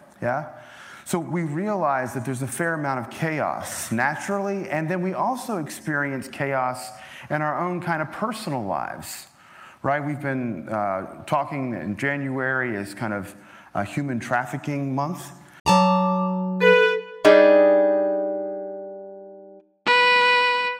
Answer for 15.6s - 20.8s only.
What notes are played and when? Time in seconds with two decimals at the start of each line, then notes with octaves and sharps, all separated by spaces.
15.66 F#3 A5 A#5 D6
16.61 A4 B4
17.25 G3 D4 D#4 G#4
19.87 B4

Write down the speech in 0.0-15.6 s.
yeah. So we realize that there's a fair amount of chaos naturally, and then we also experience chaos in our own kind of personal lives, right? We've been uh, talking in January as kind of a human trafficking month.